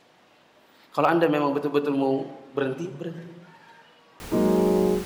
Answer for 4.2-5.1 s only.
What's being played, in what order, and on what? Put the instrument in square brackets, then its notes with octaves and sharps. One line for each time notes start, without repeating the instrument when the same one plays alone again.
[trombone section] F#3 G#4 [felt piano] G#3 A#3 D#4